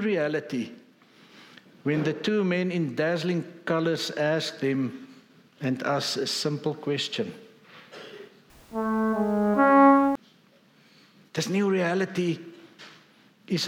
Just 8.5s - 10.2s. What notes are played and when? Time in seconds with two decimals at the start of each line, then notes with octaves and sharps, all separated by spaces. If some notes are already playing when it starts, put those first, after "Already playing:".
8.74 A3
9.15 G#3
9.56 C#4